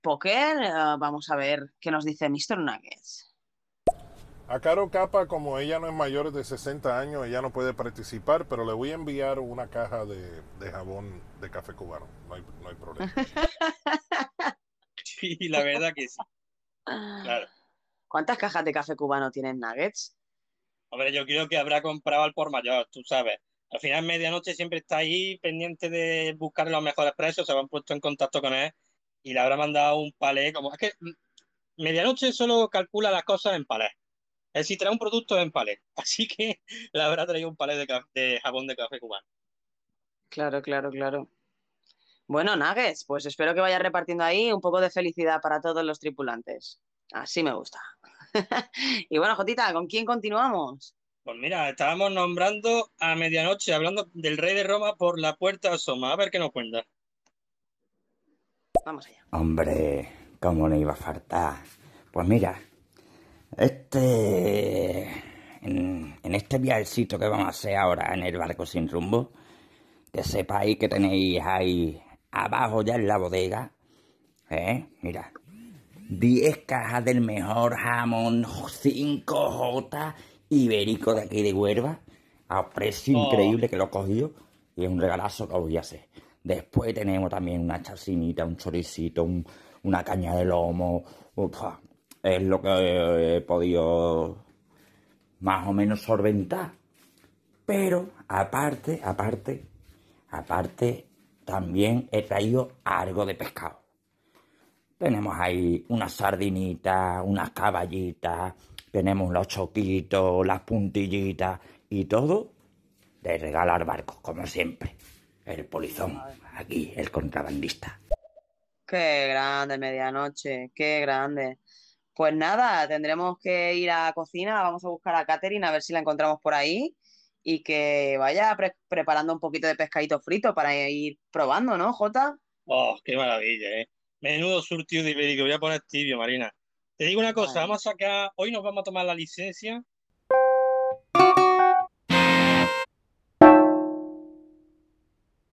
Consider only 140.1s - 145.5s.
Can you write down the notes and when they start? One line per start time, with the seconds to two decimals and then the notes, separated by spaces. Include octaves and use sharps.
140.31 C5 G5
141.15 F4 F#4 D6
141.37 F#4
141.59 F#5 G5
142.10 F2 D#4 A#4 C5
143.41 D#4 F4 C#5 E5 G5 A5